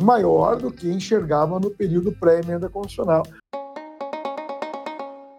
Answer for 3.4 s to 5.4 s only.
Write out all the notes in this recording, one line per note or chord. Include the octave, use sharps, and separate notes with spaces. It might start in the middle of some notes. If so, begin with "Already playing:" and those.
C#4
D#4
C#4
D#4
C#4
D#4
C#4
D#4
C#4
D#4
C#4